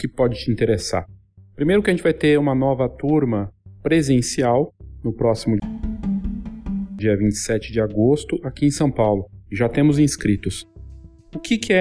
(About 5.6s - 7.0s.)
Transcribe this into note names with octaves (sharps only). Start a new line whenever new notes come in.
A3
A3
G3
A#3
A3
G3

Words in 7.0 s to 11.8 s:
dia 27 de agosto aqui em São Paulo. Já temos inscritos. O que, é